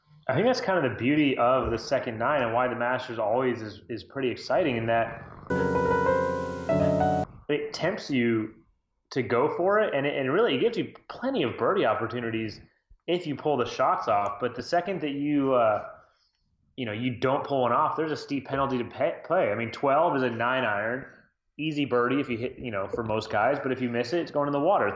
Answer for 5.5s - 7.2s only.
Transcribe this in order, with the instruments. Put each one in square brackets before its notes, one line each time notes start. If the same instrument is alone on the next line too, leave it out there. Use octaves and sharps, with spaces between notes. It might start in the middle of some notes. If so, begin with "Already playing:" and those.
Already playing: [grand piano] F2 C#3 F#3 B4
A#4
B4
A#4
B4
C5
F#2 D3 F#3 E5
D#5
F#5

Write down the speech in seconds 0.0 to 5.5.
I think that's kind of the beauty of the second nine and why the Masters always is, is pretty exciting in that